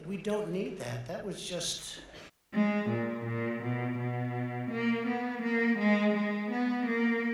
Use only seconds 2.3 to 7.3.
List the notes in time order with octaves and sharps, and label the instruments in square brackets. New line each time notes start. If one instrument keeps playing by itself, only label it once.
[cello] G#3
A#2
A#2
B2
B2
A#3
B3
A#3
G#3
G#3
B3
A#3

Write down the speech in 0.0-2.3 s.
We don't need that. That was just